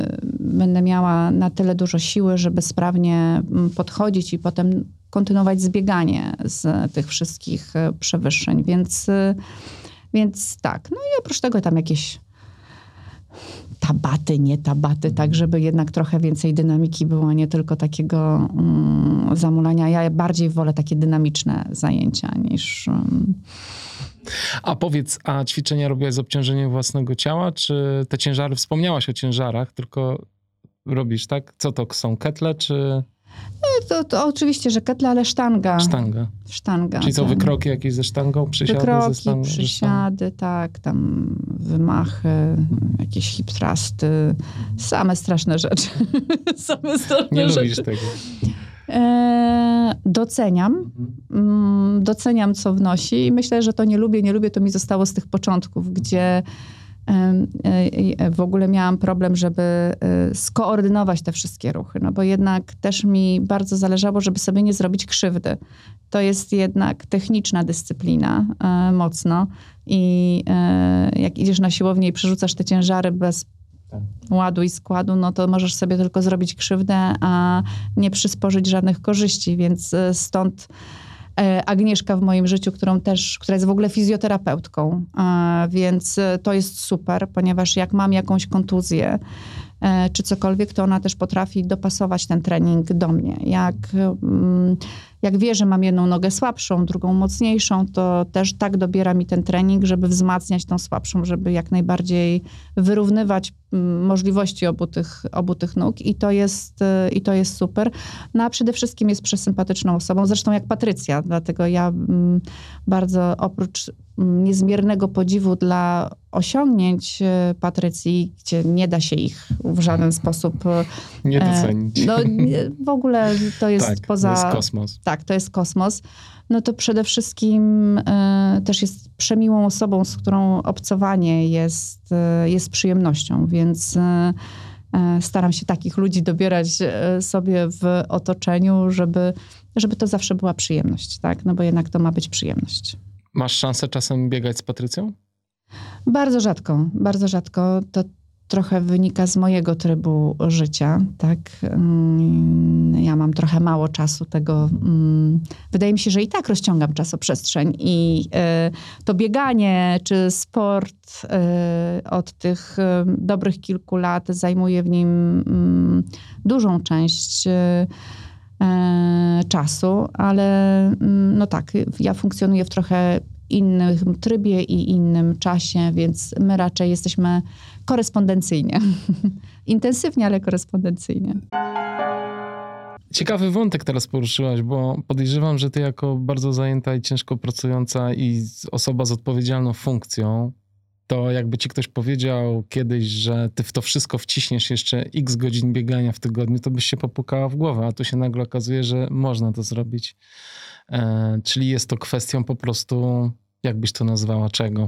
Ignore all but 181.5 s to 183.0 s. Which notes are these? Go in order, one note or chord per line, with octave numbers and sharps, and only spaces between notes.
G#3 F#5 A5
F5 G#5
G#3 D5 F#5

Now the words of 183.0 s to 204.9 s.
Ciekawy wątek teraz poruszyłaś, bo podejrzewam, że ty jako bardzo zajęta i ciężko pracująca i osoba z odpowiedzialną funkcją, to jakby ci ktoś powiedział kiedyś, że ty w to wszystko wciśniesz jeszcze x godzin biegania w tygodniu, to byś się popukała w głowę, a tu się nagle okazuje, że można to zrobić. E, czyli jest to kwestią po prostu, jakbyś to nazwała, czego?